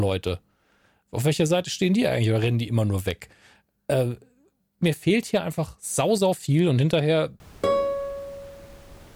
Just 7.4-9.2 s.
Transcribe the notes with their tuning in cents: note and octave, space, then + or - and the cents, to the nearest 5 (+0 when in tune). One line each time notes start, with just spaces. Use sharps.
C#5 +10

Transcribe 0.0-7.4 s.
Leute. Auf welcher Seite stehen die eigentlich oder rennen die immer nur weg? Äh, mir fehlt hier einfach sau, sau viel und hinterher